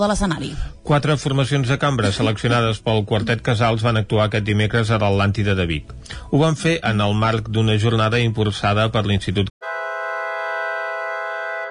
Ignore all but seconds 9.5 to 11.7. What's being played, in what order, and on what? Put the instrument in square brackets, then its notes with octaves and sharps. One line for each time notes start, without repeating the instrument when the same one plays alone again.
[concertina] G#4 B4 C5 E5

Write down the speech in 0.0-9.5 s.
de l'escenari. Quatre formacions de cambra seleccionades pel Quartet Casals van actuar aquest dimecres a l'Atlàntida de Vic. Ho van fer en el marc d'una jornada impulsada per l'Institut